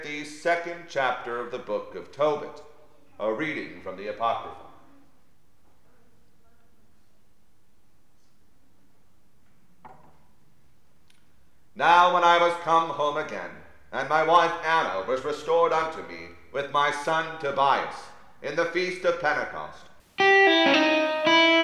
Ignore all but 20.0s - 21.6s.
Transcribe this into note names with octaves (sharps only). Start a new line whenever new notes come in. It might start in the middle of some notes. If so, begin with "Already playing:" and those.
G4
E4
C#4
D#4
E4